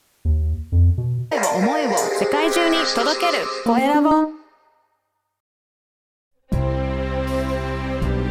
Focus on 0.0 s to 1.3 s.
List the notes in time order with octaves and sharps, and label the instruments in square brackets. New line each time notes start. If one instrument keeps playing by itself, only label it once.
[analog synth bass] D#2
F2
B2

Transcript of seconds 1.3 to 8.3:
声を、思いを世界中に届けるコエラボ。